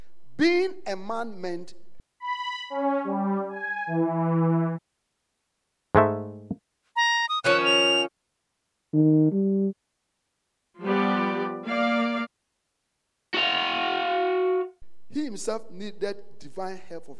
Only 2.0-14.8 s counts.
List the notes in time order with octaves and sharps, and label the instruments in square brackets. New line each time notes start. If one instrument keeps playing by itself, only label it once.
[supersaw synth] B5
C#4
G3
G#5
E3
[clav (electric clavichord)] G#2 G#3 A3 E5
[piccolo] A#5
D#6
[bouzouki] D#3 F3 C#4 [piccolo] F#6
[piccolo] F7
[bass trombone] D#3
G3
[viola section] F3 G3 B3 G4 D5
A#3 D5 F5
[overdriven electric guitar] F#4 F5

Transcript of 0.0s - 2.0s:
Being a man meant